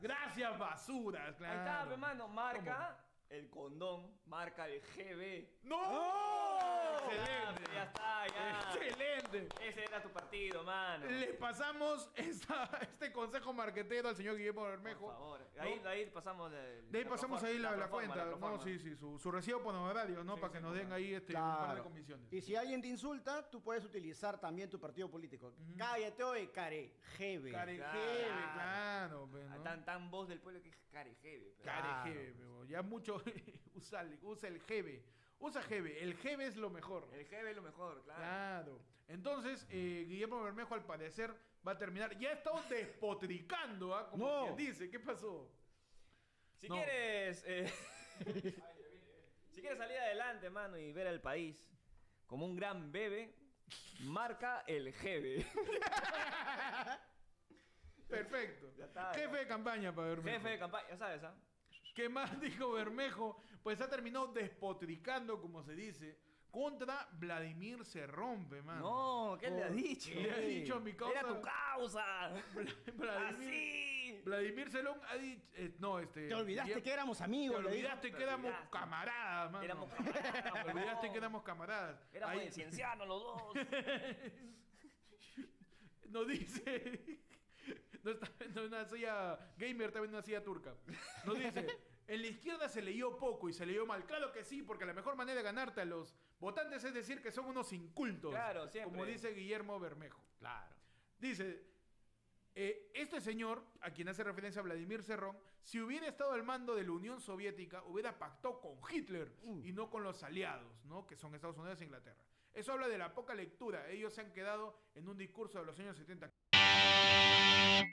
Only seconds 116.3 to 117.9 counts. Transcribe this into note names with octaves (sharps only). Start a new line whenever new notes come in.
G3 D4